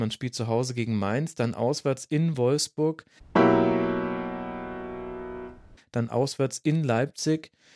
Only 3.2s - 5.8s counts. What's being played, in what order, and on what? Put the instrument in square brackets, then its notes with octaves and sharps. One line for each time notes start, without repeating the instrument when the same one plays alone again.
[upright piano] B2 F#3 A#3 E4 G4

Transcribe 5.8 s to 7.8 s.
dann auswärts in Leipzig